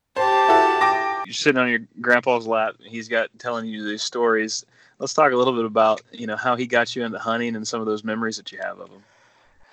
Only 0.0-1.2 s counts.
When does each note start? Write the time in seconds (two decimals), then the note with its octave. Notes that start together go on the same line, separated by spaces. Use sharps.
0.16 G4 C5 A5
0.48 E4 F#4 A4
0.81 G5 D6 A#6